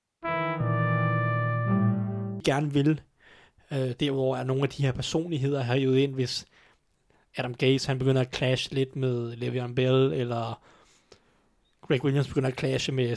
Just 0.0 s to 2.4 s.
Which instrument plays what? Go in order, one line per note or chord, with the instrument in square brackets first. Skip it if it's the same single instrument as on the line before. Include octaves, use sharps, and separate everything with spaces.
[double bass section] D#3 E3 [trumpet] E4
[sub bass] A#2 [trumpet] D5
[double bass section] A2 G3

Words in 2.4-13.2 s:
gerne vil. Øh, derudover er nogle af de her personligheder her jo ind, hvis Adam Gaze han begynder at clash lidt med Le'Veon Bell, eller Greg Williams begynder at clashe med